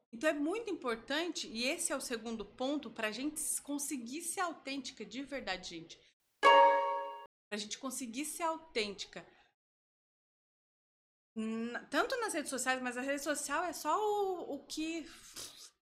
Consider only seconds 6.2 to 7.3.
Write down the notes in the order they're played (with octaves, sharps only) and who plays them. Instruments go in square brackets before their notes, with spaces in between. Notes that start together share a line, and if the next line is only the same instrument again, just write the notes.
[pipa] G#4 C#5 A#5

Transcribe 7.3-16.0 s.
Para a gente conseguir ser autêntica, tanto nas redes sociais, mas a rede social é só o, o que